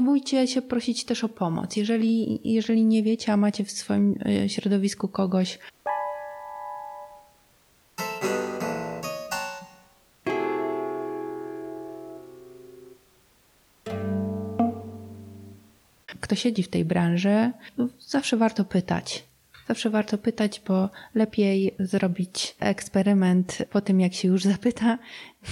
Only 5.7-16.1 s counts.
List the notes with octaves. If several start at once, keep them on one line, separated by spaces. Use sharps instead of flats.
D5 G#5 A5 B5
A4 A#4 C5 E5
G2 B2 D3 G3 D4 D#4
A#1 D3 E3
C#5 D#5
C#5 F#5 G5 A5 A#5 C6
C3 A3 E4 F#4 G#4
G2 A3
A#3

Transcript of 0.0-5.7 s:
bójcie się prosić też o pomoc. Jeżeli, jeżeli nie wiecie, a macie w swoim e, środowisku kogoś,